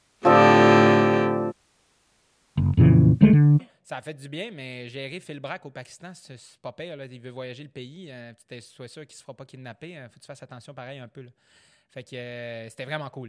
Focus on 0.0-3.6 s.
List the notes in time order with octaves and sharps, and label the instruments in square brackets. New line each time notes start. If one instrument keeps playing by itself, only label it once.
[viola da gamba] A2 D3 G4 [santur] F3 C4 D5
[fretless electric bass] F#1
F2 A#2 C#3 E3
D2 G#3 A3
D3